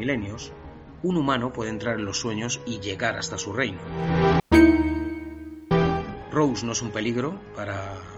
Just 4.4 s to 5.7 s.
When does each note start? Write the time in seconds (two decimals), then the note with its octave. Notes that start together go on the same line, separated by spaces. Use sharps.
4.51 D#2 D#4 E4 G6 C#7